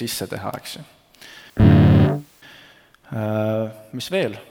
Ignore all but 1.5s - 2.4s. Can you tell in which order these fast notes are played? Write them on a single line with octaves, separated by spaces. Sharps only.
A2 F#2 D3